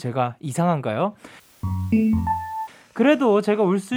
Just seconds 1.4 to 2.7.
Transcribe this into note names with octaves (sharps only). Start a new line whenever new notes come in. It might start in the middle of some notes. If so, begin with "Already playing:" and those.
F#2
A3
F2
A5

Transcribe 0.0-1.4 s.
제가 이상한가요?